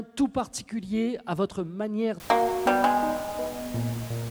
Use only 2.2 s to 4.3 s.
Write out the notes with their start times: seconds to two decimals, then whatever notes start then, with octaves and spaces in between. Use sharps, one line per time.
2.30 A#3 F#4
2.66 G3 B3
2.84 G#3
3.03 D#4
3.39 B3
3.74 A#2
4.10 A#2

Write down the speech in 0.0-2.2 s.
tout particulier à votre manière